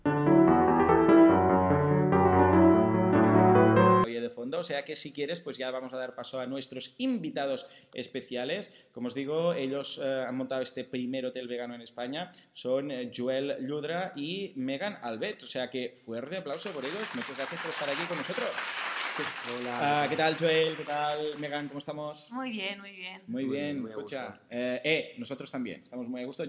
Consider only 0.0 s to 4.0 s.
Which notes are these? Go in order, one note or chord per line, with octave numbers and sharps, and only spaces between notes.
D3 D4
F#3 E4
E2 F#4
E2 G4
G4
E3 A4
G3 E4
F#2 F#4
F#2
D3
F#3
F#2 G4
F#4
F#2
D4
F#3 E4
A2
F#3
A2 D4
E4
F#3 F#4
A2 B4
F#3 C5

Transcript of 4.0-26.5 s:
oye de fondo. O sea que si quieres pues ya vamos a dar paso a nuestros invitados especiales. Como os digo ellos eh, han montado este primer hotel vegano en España. Son eh, Joel Ludra y Megan Albet. O sea que fuerte aplauso por ellos. Muchas gracias por estar aquí con nosotros Hola. Ah, ¿Qué tal, Joel? ¿Qué tal, Megan? ¿Cómo estamos? Muy bien, muy bien. Muy, bien, escucha. Eh, eh, nosotros también, estamos muy a gusto.